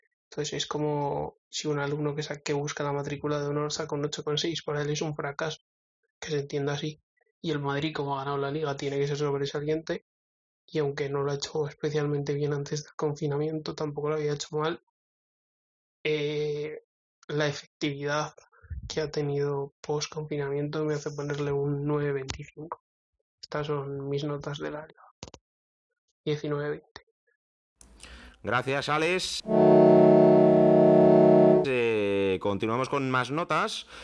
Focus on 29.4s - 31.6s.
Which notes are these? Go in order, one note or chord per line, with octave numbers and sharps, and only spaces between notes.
D#3 F#3 A3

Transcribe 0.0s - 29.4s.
Entonces es como si un alumno que, que busca la matrícula de honor saca un 8,6, para él es un fracaso, que se entienda así. Y el Madrid, como ha ganado la liga, tiene que ser sobresaliente. Y aunque no lo ha hecho especialmente bien antes del confinamiento, tampoco lo había hecho mal. Eh, la efectividad que ha tenido post confinamiento me hace ponerle un 9.25. Estas son mis notas del área. 19.20. Gracias, Alex.